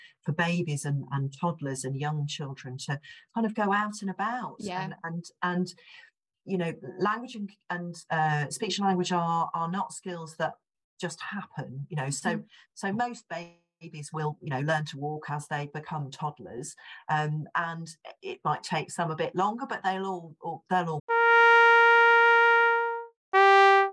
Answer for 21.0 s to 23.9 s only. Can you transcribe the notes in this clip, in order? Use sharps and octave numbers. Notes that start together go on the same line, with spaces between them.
A#4
G4